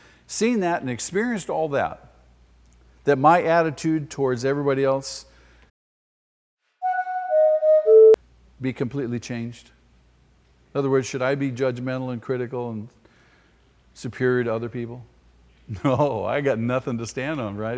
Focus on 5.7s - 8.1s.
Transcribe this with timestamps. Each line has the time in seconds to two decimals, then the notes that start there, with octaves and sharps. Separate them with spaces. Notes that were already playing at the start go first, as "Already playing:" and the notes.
6.83 F#5
6.97 F#5
7.30 D#5
7.60 D#5
7.85 A4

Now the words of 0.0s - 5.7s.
seen that and experienced all that, that my attitude towards everybody else